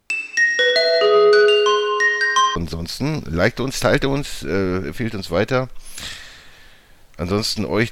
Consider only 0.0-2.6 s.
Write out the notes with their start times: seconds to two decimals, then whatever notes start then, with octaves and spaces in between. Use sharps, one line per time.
0.10 E7
0.37 A#6
0.59 B4
0.76 E5
1.01 G#4
1.33 F#6
1.48 F7
1.66 C6
2.00 A#6
2.21 G6
2.36 C6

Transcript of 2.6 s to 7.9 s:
ansonsten, liked uns, teilt uns, äh, empfiehlt uns weiter. Ansonsten euch